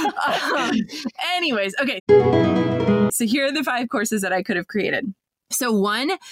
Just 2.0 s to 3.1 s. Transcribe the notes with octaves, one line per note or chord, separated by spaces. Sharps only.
B2 G#4
B2 F#4
E4
F#3 D#4
B2 E4
B2
A#4
G#3